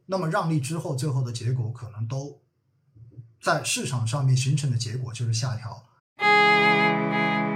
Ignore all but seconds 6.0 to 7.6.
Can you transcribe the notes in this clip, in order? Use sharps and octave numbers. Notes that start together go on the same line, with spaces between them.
C#3 E3 G#3 G#4
G#4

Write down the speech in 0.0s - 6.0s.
那么让利之后，最后的结果可能都在市场上面形成的结果就是下调，